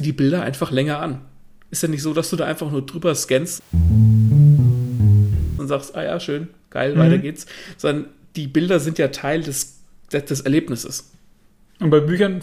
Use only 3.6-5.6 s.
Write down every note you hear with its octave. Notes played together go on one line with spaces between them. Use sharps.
E2
A2
D3
B2
G#2
D#1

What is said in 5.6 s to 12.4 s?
und sagst, ah ja, schön, geil, mhm. weiter geht's, sondern die Bilder sind ja Teil des, des Erlebnisses. Und bei Büchern